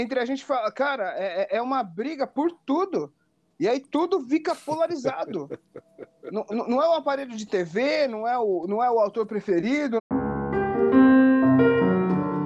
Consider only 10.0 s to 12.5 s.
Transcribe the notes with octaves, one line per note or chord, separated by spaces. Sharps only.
C#2
G4
A#3
C4
C3
A#4
F#3
D3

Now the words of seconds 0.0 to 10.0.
Entre a gente fala, cara, é, é uma briga por tudo. E aí tudo fica polarizado. não, não é o aparelho de TV, não é o, não é o autor preferido,